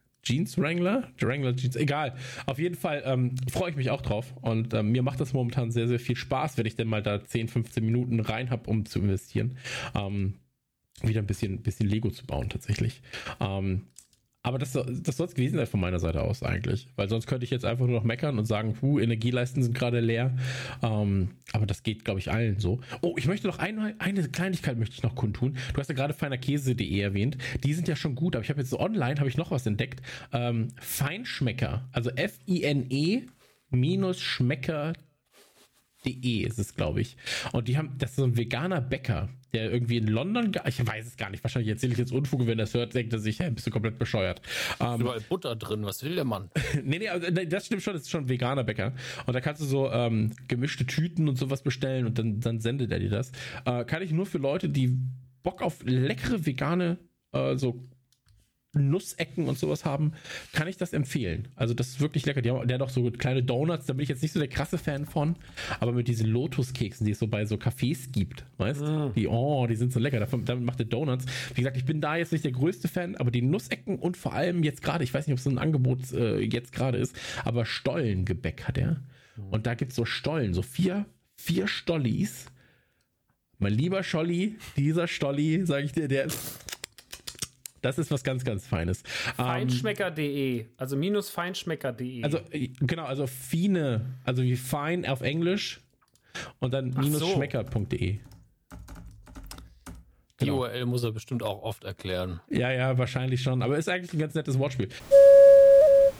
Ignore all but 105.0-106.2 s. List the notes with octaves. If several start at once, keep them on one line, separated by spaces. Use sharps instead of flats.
C#5
D#5
C#5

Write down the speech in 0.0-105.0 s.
Jeans Wrangler? Wrangler Jeans, egal. Auf jeden Fall ähm, freue ich mich auch drauf. Und ähm, mir macht das momentan sehr, sehr viel Spaß, wenn ich denn mal da 10, 15 Minuten rein habe, um zu investieren. Ähm, wieder ein bisschen, bisschen Lego zu bauen tatsächlich. Ähm, aber das, das soll es gewesen sein von meiner Seite aus eigentlich. Weil sonst könnte ich jetzt einfach nur noch meckern und sagen, hu, Energieleisten sind gerade leer. Ähm, aber das geht, glaube ich, allen so. Oh, ich möchte noch eine, eine Kleinigkeit möchte ich noch kundtun. Du hast ja gerade feinerkäse.de erwähnt. Die sind ja schon gut, aber ich habe jetzt so online, habe ich noch was entdeckt. Ähm, Feinschmecker, also F-I-N-E minus Schmecker De ist es, glaube ich. Und die haben, das ist so ein veganer Bäcker, der irgendwie in London, ich weiß es gar nicht, wahrscheinlich erzähle ich jetzt Unfug, wenn er das hört, denkt er sich, hey, bist du komplett bescheuert. Ähm, überall Butter drin, was will der Mann? nee, nee, also, das stimmt schon, das ist schon ein veganer Bäcker. Und da kannst du so ähm, gemischte Tüten und sowas bestellen und dann, dann sendet er dir das. Äh, kann ich nur für Leute, die Bock auf leckere vegane, äh, so Nussecken und sowas haben, kann ich das empfehlen. Also das ist wirklich lecker. Die haben, der hat auch so kleine Donuts, da bin ich jetzt nicht so der krasse Fan von, aber mit diesen Lotuskeksen, die es so bei so Cafés gibt, weißt Ah. Die, oh, die sind so lecker. Davon, damit macht der Donuts. Wie gesagt, ich bin da jetzt nicht der größte Fan, aber die Nussecken und vor allem jetzt gerade, ich weiß nicht, ob es so ein Angebot äh, jetzt gerade ist, aber Stollengebäck hat er. Und da gibt's so Stollen, so vier, vier Stollis. Mein lieber Scholli, dieser Stolli, sage ich dir, der ist das ist was ganz, ganz Feines. Ähm, Feinschmecker.de, also minus feinschmecker.de. also, genau, also Fine, also wie fein auf Englisch und dann minus so. schmecker.de. Die Genau. URL muss er bestimmt auch oft erklären. Ja, ja, wahrscheinlich schon. Aber ist eigentlich ein ganz nettes Wortspiel.